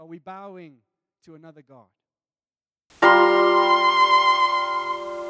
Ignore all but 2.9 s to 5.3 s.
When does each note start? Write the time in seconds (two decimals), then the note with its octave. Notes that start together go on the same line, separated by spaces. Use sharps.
3.02 G3 F4 A#5 C6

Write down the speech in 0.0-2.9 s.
Are we bowing to another God?